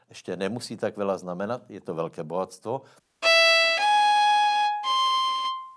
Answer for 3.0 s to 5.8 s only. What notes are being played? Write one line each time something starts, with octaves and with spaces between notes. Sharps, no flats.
E5
G#5
C6